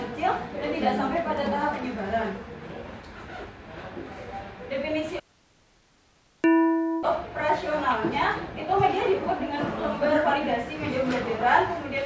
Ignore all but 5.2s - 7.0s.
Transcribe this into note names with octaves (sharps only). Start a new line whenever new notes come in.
E4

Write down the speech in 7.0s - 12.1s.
operasionalnya itu media dibuat dengan lembar validasi media pembelajaran, kemudian